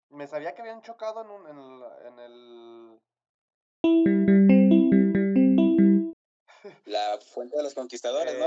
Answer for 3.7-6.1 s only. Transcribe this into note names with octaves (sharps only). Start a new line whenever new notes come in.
E4
G3
G3
C4
E4
G3
G3
C4
E4
G3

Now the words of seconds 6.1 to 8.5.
La fuente de los conquistadores, ¿no?